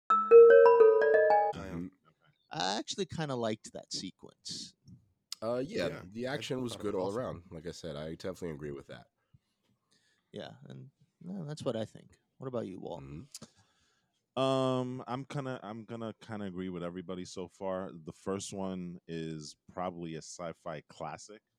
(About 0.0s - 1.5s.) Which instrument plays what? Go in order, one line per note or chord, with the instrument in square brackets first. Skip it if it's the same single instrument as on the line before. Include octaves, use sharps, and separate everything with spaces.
[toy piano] E6
A#4
C#5
B5
A4
D5
D#5
G#5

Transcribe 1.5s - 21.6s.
Zion. I actually kind of liked that sequence. Uh, yeah, Yeah, the action was good all awesome. around. Like I said, I definitely agree with that. Yeah, and no, that's what I think. What about you, Walt? Mhm. Um, I'm gonna I'm gonna kind of agree with everybody so far. The first one is probably a sci-fi classic.